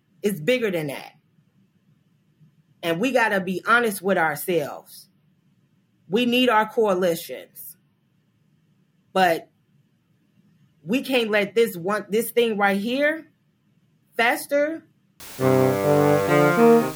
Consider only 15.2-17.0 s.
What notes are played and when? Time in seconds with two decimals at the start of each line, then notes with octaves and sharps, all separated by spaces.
15.41 G2 C3
15.84 D3
16.28 D3 F3
16.58 D#3 A#3
16.80 C3